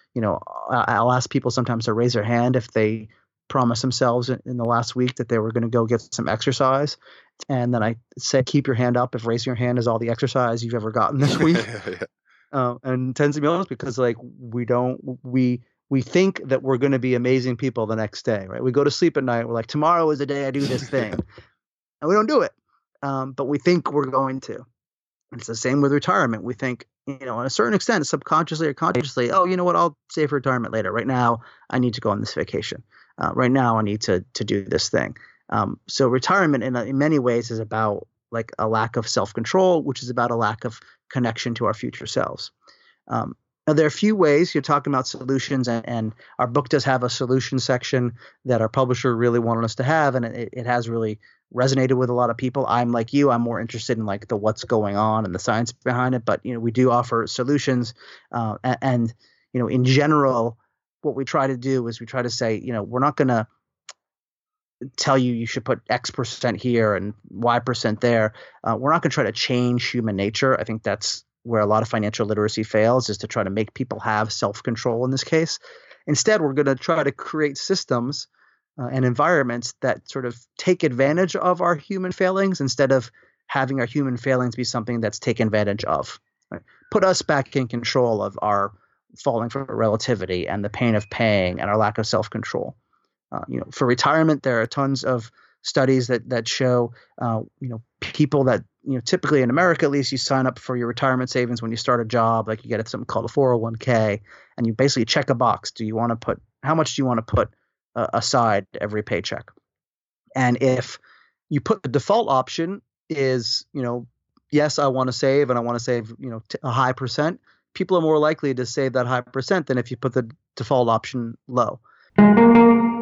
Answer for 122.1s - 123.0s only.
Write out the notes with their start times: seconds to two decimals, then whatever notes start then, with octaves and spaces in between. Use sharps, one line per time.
122.18 G#3
122.37 A#3
122.55 A#3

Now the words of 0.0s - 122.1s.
you know i'll ask people sometimes to raise their hand if they promise themselves in the last week that they were going to go get some exercise. And then i say keep your hand up if raising your hand is all the exercise you've ever gotten this week. Yeah. uh, and tends to be honest because like we don't we we think that we're going to be amazing people the next day, right? We go to sleep at night. We're like, tomorrow is the day I do this thing, and we don't do it, um, but we think we're going to. And it's the same with retirement. We think, you know, on a certain extent, subconsciously or consciously, oh, you know what? I'll save for retirement later. Right now, I need to go on this vacation. Uh, right now, I need to to do this thing. Um, so retirement, in, in many ways, is about like a lack of self control, which is about a lack of connection to our future selves. Um, now, there are a few ways you're talking about solutions, and, and, our book does have a solution section that our publisher really wanted us to have, and it, it, has really resonated with a lot of people. I'm like you; I'm more interested in like the what's going on and the science behind it. But you know, we do offer solutions, uh, and, and you know, in general, what we try to do is we try to say, you know, we're not going to tell you you should put X percent here and Y percent there. Uh, we're not going to try to change human nature. I think that's where a lot of financial literacy fails is to try to make people have self control in this case. Instead, we're going to try to create systems uh, and environments that sort of take advantage of our human failings instead of having our human failings be something that's taken advantage of. Right? Put us back in control of our falling for relativity and the pain of paying and our lack of self control. Uh, you know, for retirement, there are tons of studies that that show, uh, you know, people that you know, typically in America, at least, you sign up for your retirement savings when you start a job. Like you get something called a 401k, and you basically check a box. Do you want to put how much do you want to put uh, aside every paycheck? And if you put the default option is, you know, yes, I want to save and I want to save, you know, a high percent. People are more likely to save that high percent than if you put the default option low.